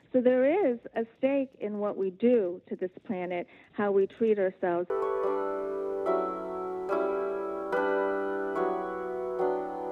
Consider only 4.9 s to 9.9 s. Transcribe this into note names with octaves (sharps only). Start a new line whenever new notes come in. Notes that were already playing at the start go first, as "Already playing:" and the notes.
Already playing: A3 E4 G4 A4 B4
C#5
G3 D4 D5
F#3 C#4 E4 E5
G3 C#4 E4
G3 D4 B4
F#3 B3 E4 C#5
F#3 B3 D4 G5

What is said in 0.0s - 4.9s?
So there is a stake in what we do to this planet, how we treat ourselves,